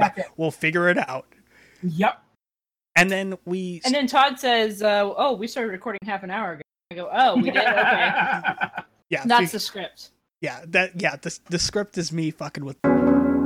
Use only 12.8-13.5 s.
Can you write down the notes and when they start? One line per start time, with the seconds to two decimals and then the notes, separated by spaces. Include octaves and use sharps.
12.84 E2 B2 F#3 B3 C#4 D4
13.07 C#4